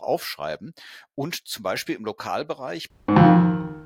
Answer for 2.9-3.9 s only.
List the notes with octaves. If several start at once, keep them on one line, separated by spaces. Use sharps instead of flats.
G#2
F2
D#3